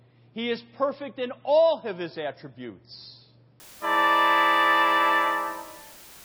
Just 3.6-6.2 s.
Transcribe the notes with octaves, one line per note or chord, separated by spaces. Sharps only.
G#3 D#4 E4 C5 D5 A5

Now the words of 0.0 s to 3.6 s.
He is perfect in all of His attributes,